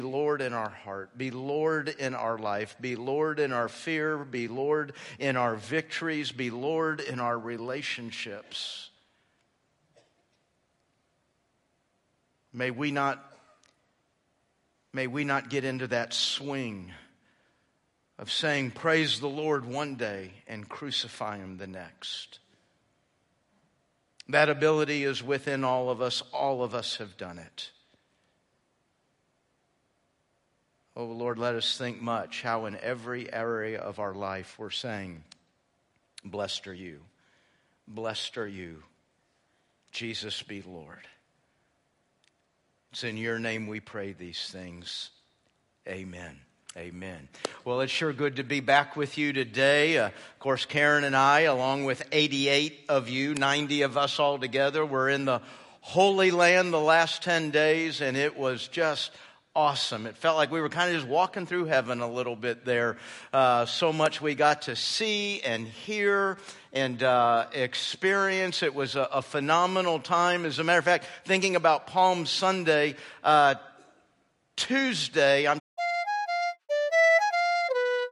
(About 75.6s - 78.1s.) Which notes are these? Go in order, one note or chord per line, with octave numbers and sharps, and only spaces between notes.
F5
G#5
F5
D5
E5
G#5
F5
C5
B4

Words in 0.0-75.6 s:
Lord in our heart, be Lord in our life, be Lord in our fear, be Lord in our victories, be Lord in our relationships. May we not, may we not get into that swing of saying, Praise the Lord one day and crucify Him the next. That ability is within all of us. All of us have done it. Oh Lord, let us think much how in every area of our life we're saying, Blessed are you. Blessed are you. Jesus be Lord. It's in your name we pray these things. Amen. Amen. Well, it's sure good to be back with you today. Uh, of course, Karen and I, along with 88 of you, 90 of us all together, we're in the Holy Land the last 10 days, and it was just awesome. It felt like we were kind of just walking through heaven a little bit there. Uh, so much we got to see and hear and uh, experience. It was a, a, phenomenal time. As a matter of fact, thinking about Palm Sunday, uh, Tuesday, I'm